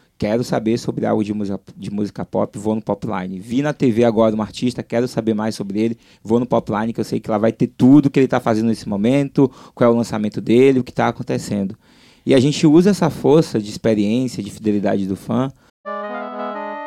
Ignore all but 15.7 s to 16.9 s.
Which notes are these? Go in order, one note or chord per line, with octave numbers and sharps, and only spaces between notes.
G#3 D5
D#5
B3 F5
E5
G#3
E5
D4 D#5